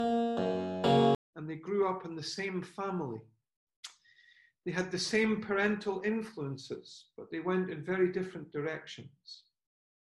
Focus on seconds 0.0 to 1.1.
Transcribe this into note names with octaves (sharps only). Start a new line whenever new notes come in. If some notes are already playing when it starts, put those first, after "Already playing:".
Already playing: A#3
F#2
C#3 F#3 A#3